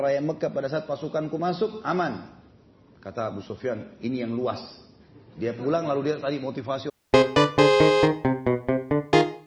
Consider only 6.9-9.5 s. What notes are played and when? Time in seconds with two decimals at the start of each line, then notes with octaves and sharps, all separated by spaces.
7.14 C3 G#4 C5
7.36 D3 B4 D5
7.58 D3 G#4 C5
7.80 D#3
8.03 D#3
8.25 C3
8.47 B2
8.69 C3
8.91 D3
9.13 D#3 F4 G#4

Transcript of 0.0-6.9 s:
raya Mekah pada saat pasukanku masuk, aman. Kata Abu Sufyan, ini yang luas. Dia pulang lalu dia tadi motivasi